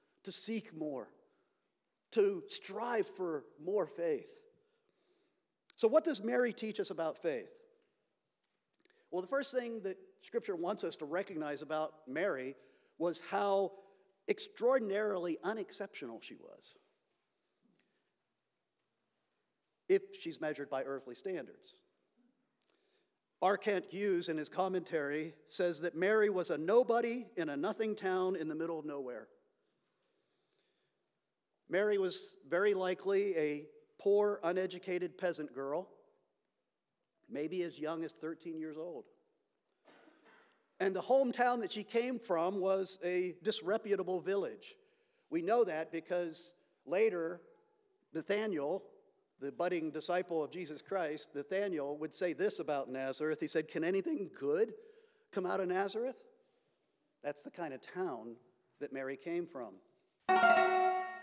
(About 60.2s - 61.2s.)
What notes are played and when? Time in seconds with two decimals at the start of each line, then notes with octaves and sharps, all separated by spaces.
60.29 F#4
60.36 A#4
60.43 F5
60.50 E5
60.57 F#4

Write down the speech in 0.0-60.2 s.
to seek more, to strive for more faith. So, what does Mary teach us about faith? Well, the first thing that Scripture wants us to recognize about Mary was how extraordinarily unexceptional she was if she's measured by earthly standards. R. Kent Hughes, in his commentary, says that Mary was a nobody in a nothing town in the middle of nowhere. Mary was very likely a poor, uneducated peasant girl, maybe as young as 13 years old. And the hometown that she came from was a disreputable village. We know that because later, Nathaniel, the budding disciple of Jesus Christ, Nathaniel would say this about Nazareth. He said, Can anything good come out of Nazareth? That's the kind of town that Mary came from.